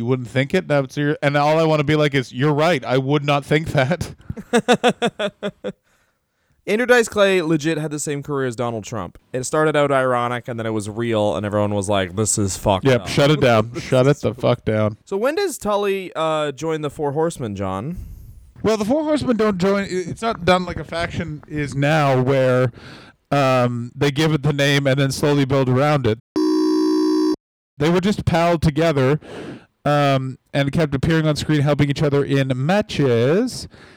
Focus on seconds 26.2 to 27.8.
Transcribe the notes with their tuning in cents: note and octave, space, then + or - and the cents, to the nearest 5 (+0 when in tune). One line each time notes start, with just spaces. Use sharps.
D#4 +0 F#4 +0